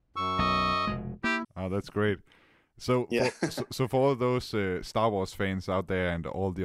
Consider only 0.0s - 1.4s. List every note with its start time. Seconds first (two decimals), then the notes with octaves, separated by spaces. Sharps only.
0.16 F#2 C#6 E6
0.39 B1 D#5
0.87 F1 B2 G#3
1.24 A#3 E4 G4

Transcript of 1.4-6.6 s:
Oh, that's great. So, yeah. for, so, so, for all those uh, Star Wars fans out there and all the